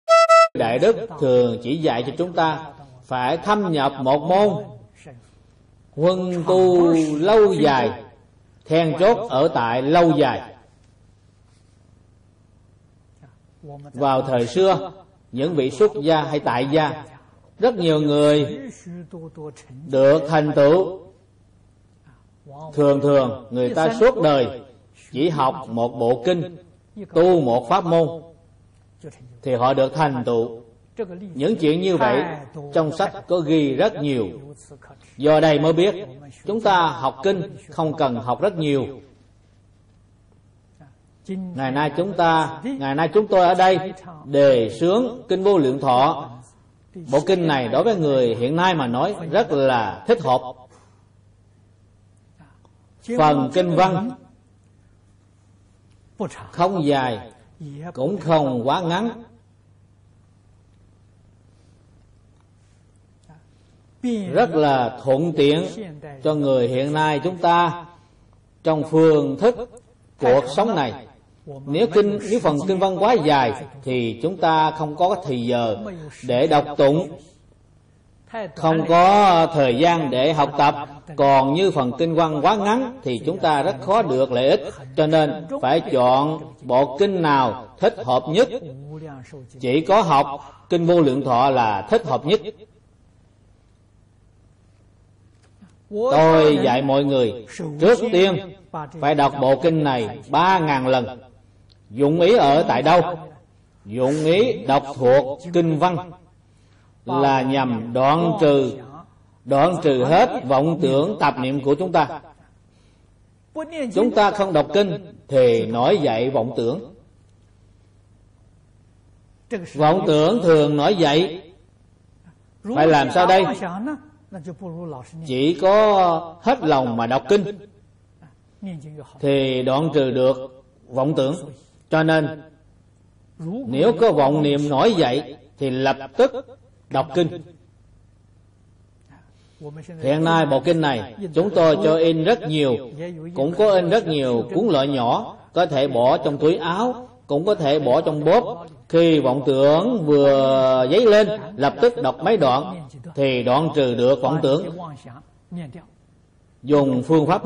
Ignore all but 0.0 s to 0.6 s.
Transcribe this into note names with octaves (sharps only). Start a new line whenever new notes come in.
E5
E5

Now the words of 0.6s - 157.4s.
đại đức thường chỉ dạy cho chúng ta phải thâm nhập một môn huân tu lâu dài then chốt ở tại lâu dài. Vào thời xưa những vị xuất gia hay tại gia. Rất nhiều người được thành tựu. Thường thường, người ta suốt đời chỉ học một bộ kinh, tu một pháp môn, thì họ được thành tựu. Những chuyện như vậy trong sách có ghi rất nhiều. Do đây mới biết, chúng ta học kinh không cần học rất nhiều ngày nay chúng ta ngày nay chúng tôi ở đây đề xướng kinh vô lượng thọ. Bộ kinh này đối với người hiện nay mà nói rất là thích hợp. Phần kinh văn không dài cũng không quá ngắn. Rất là thuận tiện cho người hiện nay chúng ta trong phương thức cuộc sống này nếu kinh, nếu phần kinh văn quá dài thì chúng ta không có thời giờ để đọc tụng, không có thời gian để học tập. Còn như phần kinh văn quá ngắn thì chúng ta rất khó được lợi ích. Cho nên phải chọn bộ kinh nào thích hợp nhất. Chỉ có học kinh vô lượng thọ là thích hợp nhất. Tôi dạy mọi người, trước tiên phải đọc bộ kinh này ba ngàn lần dụng ý ở tại đâu? Dụng ý đọc thuộc kinh văn. Là nhằm đoạn trừ đoạn trừ hết vọng tưởng tạp niệm của chúng ta. Chúng ta không đọc kinh thì nổi dậy vọng tưởng. Vọng tưởng thường nổi dậy phải làm sao đây? Chỉ có hết lòng mà đọc kinh thì đoạn trừ được vọng tưởng cho nên, nếu có vọng niệm nổi dậy thì lập tức đọc kinh. Hiện nay bộ kinh này, chúng tôi cho in rất nhiều, cũng có in rất nhiều cuốn loại nhỏ, có thể bỏ trong túi áo, cũng có thể bỏ trong bóp. Khi vọng tưởng vừa dấy lên, lập tức đọc mấy đoạn, thì đoạn trừ được vọng tưởng. Dùng phương pháp